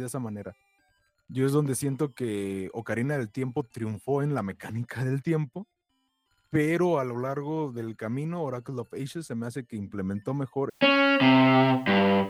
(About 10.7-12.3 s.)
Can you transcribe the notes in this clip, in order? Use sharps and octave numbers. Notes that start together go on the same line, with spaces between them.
C#4
C3
G2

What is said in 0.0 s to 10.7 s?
de esa manera. Yo es donde siento que Ocarina del Tiempo triunfó en la mecánica del tiempo, pero a lo largo del camino Oracle of Ages se me hace que implementó mejor